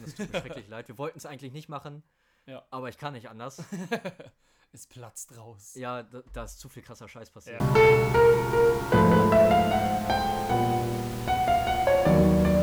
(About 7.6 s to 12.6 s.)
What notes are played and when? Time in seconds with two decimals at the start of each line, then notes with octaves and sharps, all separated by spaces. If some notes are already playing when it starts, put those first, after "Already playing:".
Already playing: C#2 B2 G3
7.75 A4
8.14 A#4
8.53 A#4
8.92 G#2 F3 A3 B4
9.11 B4
9.32 E5
9.51 F5
9.71 F#5
10.10 G5
10.49 A#2 G3 B3 F#5
11.28 F#5
11.48 F5
11.67 F#5
11.87 C#5
12.05 D#2 D#3 F#3 B3 D5
12.45 D5